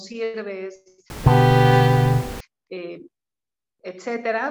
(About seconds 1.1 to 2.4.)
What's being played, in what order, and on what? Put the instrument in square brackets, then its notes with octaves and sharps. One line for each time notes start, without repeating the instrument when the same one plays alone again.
[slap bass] B2 D3 [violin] B3 G4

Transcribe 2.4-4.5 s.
eh, etcétera.